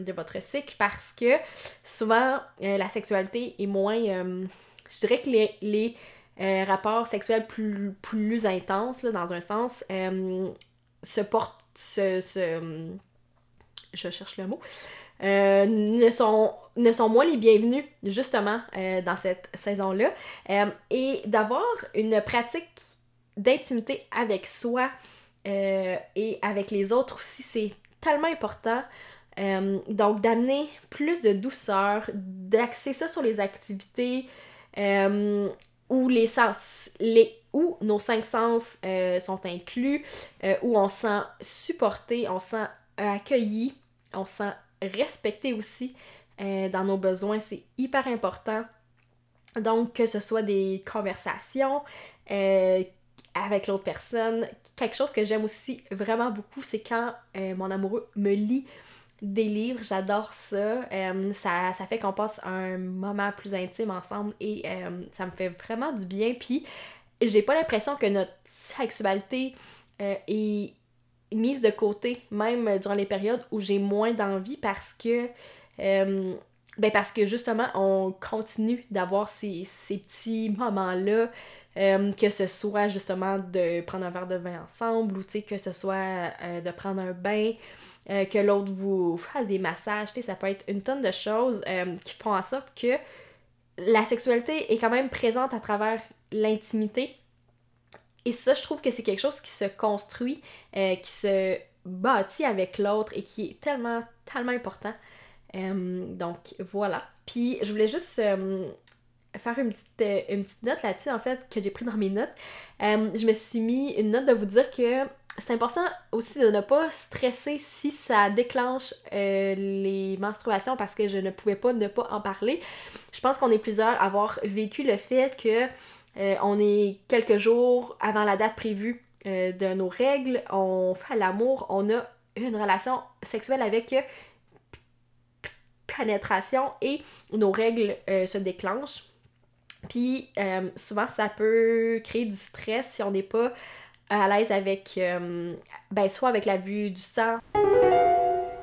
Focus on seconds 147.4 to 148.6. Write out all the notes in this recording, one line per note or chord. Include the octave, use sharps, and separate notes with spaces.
G#4
G4
B4
F#4
F5